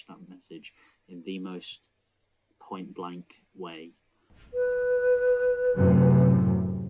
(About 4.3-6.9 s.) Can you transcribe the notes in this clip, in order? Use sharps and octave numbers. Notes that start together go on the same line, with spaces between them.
B4
F#2 A2 C3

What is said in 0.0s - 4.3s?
that message in the most point blank way,